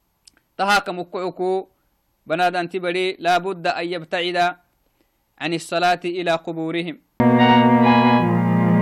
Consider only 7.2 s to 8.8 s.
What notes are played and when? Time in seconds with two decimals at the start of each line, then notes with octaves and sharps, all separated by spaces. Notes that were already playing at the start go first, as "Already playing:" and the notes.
Already playing: B2 A#3
7.38 F#5 A#5
7.82 G#5 B5
8.26 A#2 F3 G#3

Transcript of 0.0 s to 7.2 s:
تهاك مكعكو بنادان تبري لابد أن يبتعد عن الصلاة إلى قبورهم